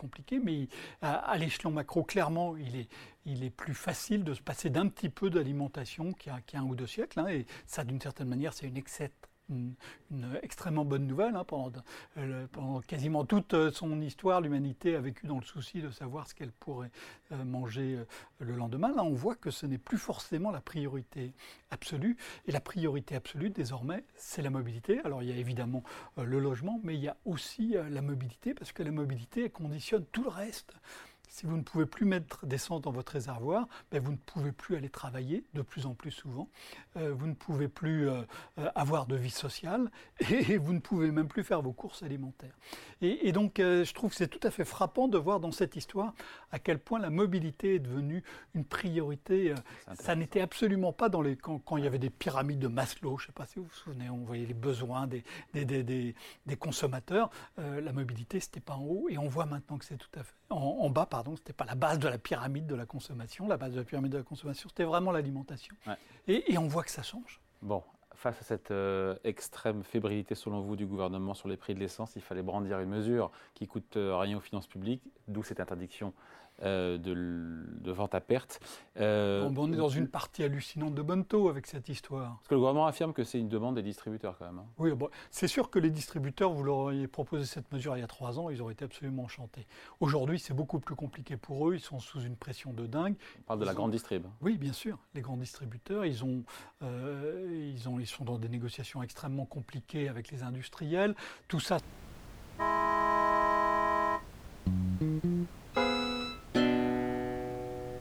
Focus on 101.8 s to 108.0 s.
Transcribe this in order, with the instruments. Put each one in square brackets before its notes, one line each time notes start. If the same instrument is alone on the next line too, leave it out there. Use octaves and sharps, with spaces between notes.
[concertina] G#3 E4 D#5
[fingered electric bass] F#2
D#3
F3
[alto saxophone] B3 [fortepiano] G#4 B4 F5 [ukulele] C5 [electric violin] E6
[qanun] B2 D4 E5 C6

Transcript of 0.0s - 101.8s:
compliqué, mais à, l'échelon macro, clairement, il est, plus facile de se passer d'un petit peu d'alimentation qu'il y, a un ou deux siècles, hein, et ça, d'une certaine manière, c'est une excès une, extrêmement bonne nouvelle. Hein. Pendant, euh, pendant, quasiment toute euh, son histoire, l'humanité a vécu dans le souci de savoir ce qu'elle pourrait euh, manger le lendemain. Là, on voit que ce n'est plus forcément la priorité absolue. Et la priorité absolue, désormais, c'est la mobilité. Alors, il y a évidemment le logement, mais il y a aussi la mobilité, parce que la mobilité conditionne tout le reste. Si vous ne pouvez plus mettre d'essence dans votre réservoir, ben vous ne pouvez plus aller travailler de plus en plus souvent. Euh, vous ne pouvez plus euh, euh, avoir de vie sociale et vous ne pouvez même plus faire vos courses alimentaires. Et, donc, je trouve que c'est tout à fait frappant de voir dans cette histoire à quel point la mobilité est devenue une priorité. ça n'était absolument pas dans les quand, quand, il y avait des pyramides de Maslow. Je ne sais pas si vous vous souvenez, on voyait les besoins des des, des, des, consommateurs. la mobilité, c'était pas en haut et on voit maintenant que c'est tout à fait en, en bas. Pardon pardon, c'était pas la base de la pyramide de la consommation. La base de la pyramide de la consommation, c'était vraiment l'alimentation. Et, on voit que ça change. Bon, face à cette euh, extrême fébrilité, selon vous, du gouvernement sur les prix de l'essence, il fallait brandir une mesure qui coûte euh, rien aux finances publiques, d'où cette interdiction euh, de, vente à perte. Euh, on est dans une partie hallucinante de Bonto avec cette histoire. Parce que le gouvernement affirme que c'est une demande des distributeurs quand même. Hein. Oui, bon, c'est sûr que les distributeurs, vous leur auriez proposé cette mesure il y a trois ans, ils auraient été absolument enchantés. Aujourd'hui, c'est beaucoup plus compliqué pour eux, ils sont sous une pression de dingue. On parle de la grande distrib. Oui, bien sûr, les grands distributeurs, ils, ont, euh, ils, ont, ils sont dans des négociations extrêmement compliquées avec les industriels. Tout ça